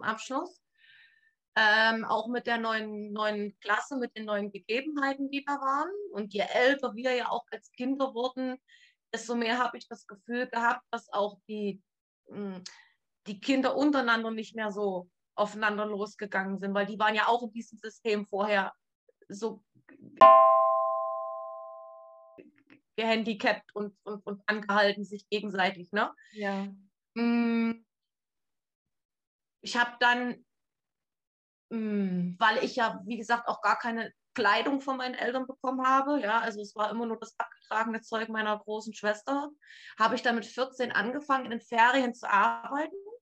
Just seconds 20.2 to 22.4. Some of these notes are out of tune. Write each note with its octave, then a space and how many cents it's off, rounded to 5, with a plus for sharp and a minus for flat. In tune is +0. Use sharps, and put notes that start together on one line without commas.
E5 +0 G5 +0 C6 +0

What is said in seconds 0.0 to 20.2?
Abschluss. Ähm, auch mit der neuen, neuen Klasse, mit den neuen Gegebenheiten, die da waren. Und je älter wir ja auch als Kinder wurden, desto mehr habe ich das Gefühl gehabt, dass auch die, hm, die Kinder untereinander nicht mehr so aufeinander losgegangen sind, weil die waren ja auch in diesem System vorher so